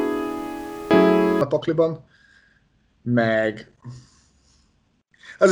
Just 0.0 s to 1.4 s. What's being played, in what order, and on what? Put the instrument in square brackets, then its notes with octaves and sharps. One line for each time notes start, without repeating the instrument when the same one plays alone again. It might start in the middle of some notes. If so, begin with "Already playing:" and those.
Already playing: [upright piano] B3 D4 F#4 [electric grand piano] E4 G#4
[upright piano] F#3 A3 C#4 [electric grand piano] E4 G#4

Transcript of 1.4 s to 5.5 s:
a pakliban, meg ez